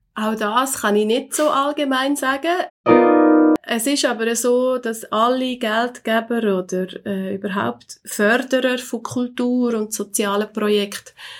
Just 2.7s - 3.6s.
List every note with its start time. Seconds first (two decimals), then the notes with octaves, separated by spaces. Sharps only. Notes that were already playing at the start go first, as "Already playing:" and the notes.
2.86 B3 D#4 F4 A#4 D5 D#5